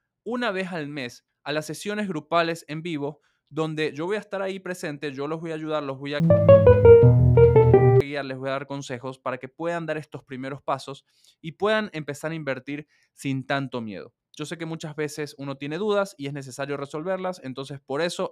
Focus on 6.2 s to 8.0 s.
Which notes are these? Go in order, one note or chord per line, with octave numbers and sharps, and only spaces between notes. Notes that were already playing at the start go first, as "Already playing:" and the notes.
Already playing: E3
G#2 D5
G#2 C#5
E2 B4
E2 A#4
B2
E2
E2 A#4
B2 A4
B2 G4